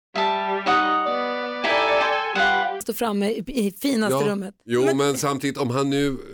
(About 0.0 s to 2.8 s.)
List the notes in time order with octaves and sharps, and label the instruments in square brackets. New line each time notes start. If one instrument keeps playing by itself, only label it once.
[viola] G3 [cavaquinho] E5 A5
[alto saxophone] D#4 [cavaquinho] C#5 D#5 F#5
[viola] B3 [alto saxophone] D5
[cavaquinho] D#4 E4 G4 [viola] A4 G#5
[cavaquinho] G5 C6
[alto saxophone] G3 [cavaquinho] F4 B4 F#5 [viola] G4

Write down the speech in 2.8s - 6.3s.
stå framme i, i finaste rummet. Jo, men... samtidigt om han, nu,